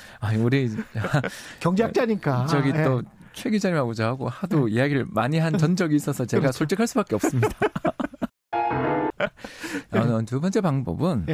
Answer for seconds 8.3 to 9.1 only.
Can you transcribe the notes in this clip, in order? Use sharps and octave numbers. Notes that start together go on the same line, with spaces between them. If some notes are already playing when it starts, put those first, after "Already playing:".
F4 A#4 F5 G#5 A5
C2 D3
D4 D#4 F4 G#4 A4 B4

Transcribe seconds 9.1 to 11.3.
어, 두 번째 방법은 예.